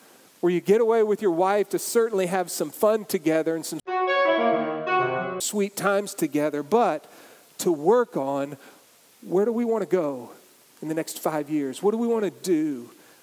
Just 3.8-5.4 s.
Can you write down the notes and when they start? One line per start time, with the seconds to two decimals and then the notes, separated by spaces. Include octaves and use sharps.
3.88 F#4
4.08 C#5
4.26 E4
4.38 A#3
4.52 D#3
4.87 F#4
4.99 C3
5.19 F#3